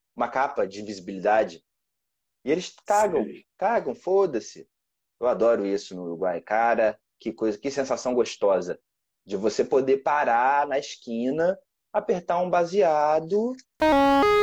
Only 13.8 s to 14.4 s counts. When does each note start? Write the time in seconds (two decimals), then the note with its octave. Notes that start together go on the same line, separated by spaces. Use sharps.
13.82 D#4
13.92 C#4
14.23 G#4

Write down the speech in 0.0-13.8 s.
uma capa de invisibilidade. E eles cagam, Sim. cagam, foda-se. Eu adoro isso no Uruguai. Cara, que coisa, que sensação gostosa de você poder parar na esquina apertar um baseado